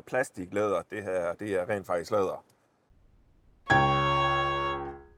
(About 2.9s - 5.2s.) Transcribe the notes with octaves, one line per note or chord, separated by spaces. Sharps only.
C#2 C#5 G5 G#6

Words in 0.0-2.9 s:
plastiklæder. Det her, det er rent faktisk læder.